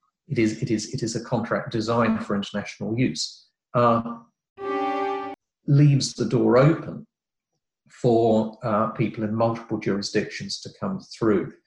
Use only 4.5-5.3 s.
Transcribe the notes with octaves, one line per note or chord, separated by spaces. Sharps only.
C#4 D4 G4